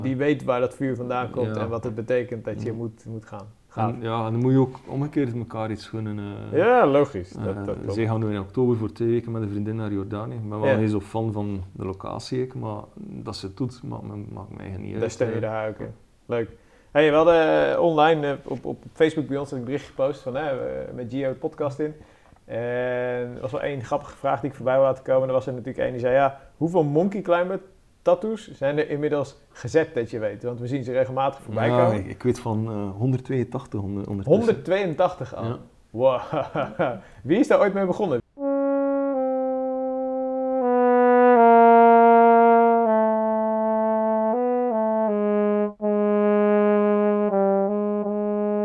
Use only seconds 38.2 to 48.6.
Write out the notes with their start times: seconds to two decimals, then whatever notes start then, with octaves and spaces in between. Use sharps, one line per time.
38.40 C#4
39.14 C4
40.62 B3
41.36 A#3
42.86 A3
44.33 B3
44.71 A3
45.08 G#3
45.82 G#3
47.31 G3
47.68 G#3
48.05 G#3